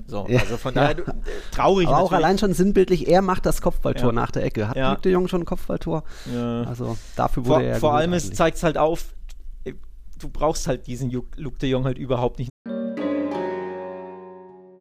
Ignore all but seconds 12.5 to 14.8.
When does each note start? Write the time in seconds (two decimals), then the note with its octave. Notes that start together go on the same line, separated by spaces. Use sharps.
12.66 G3 A#3 C#5
12.97 F#2 G#3 D4 D#4 C5 C#5 B6
13.31 F#3 G4 G#5 A#5